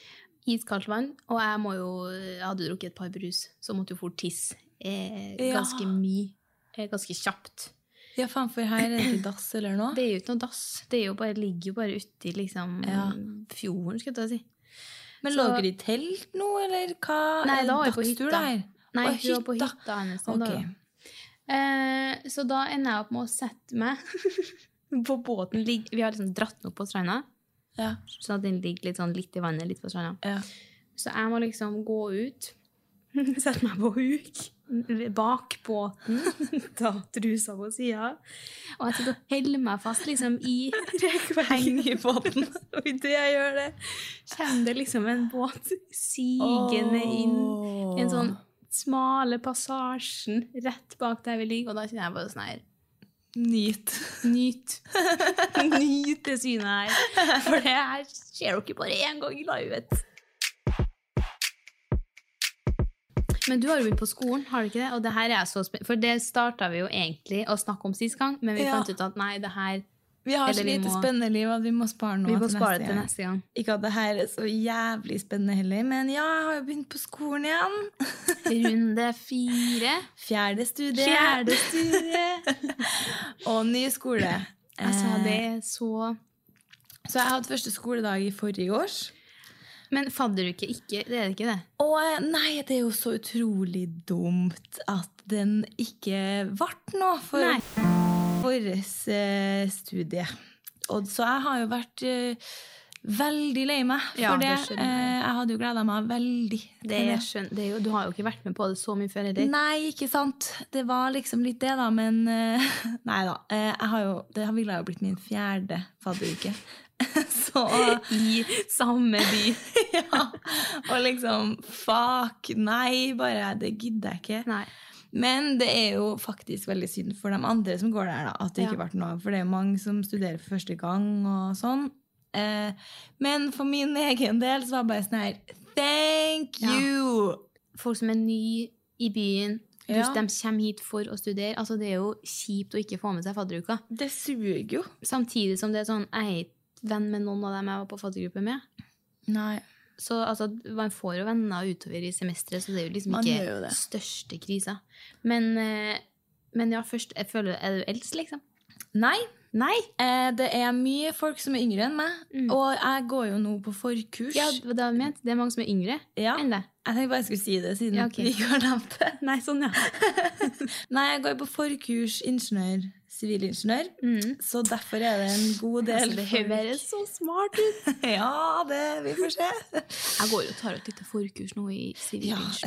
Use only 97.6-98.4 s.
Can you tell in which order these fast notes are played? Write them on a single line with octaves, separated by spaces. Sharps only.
A3 D4 F3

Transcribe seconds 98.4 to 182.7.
vårt eh, studie. Og så jeg har jo vært uh, veldig lei meg for Ja, det. det jeg. Eh, jeg hadde jo gleda meg veldig det, er det er jo, du har jo ikke vært med på det så mye før heller. Nei, ikke sant. Det var liksom litt det, da. Men uh, nei da. Jeg har jo, det ville jo blitt min fjerde fadderuke. så I samme by. ja. Og liksom Fuck, nei, bare. Det gidder jeg ikke. Nei. Men det er jo faktisk veldig synd for de andre som går der, da, at det Ja. ikke ble noe av. For det er jo mange som studerer for første gang og sånn. Eh, men for min egen del så var det bare sånn her Thank Ja. you! Folk som er ny i byen, du, Ja. de kommer hit for å studere. Altså, det er jo kjipt å ikke få med seg fadderuka. Det suger jo. Samtidig som det er sånn, jeg er ikke venn med noen av dem jeg var på faddergruppe med. Nei. Så altså, man får jo venner utover i semesteret, så det er jo liksom Man ikke jo største krisa. Men, eh, men ja, først, jeg føler, er du eldst, liksom? Nei. Nei! Eh, det er mye folk som er yngre enn meg, og jeg går jo nå på forkurs. Ja, det har ment. Det er mange som er yngre Ja. enn deg. Jeg tenkte bare jeg skulle si det, siden Ja, okay. vi ikke har nevnt det. Nei, sånn, ja. Nei, jeg går på forkurs ingeniør, sivilingeniør, så derfor er det en god del Altså, det høres så smart ut. Ja, det, vi får se. Jeg går og tar et lite forkurs nå i Ja, sivilingeniør.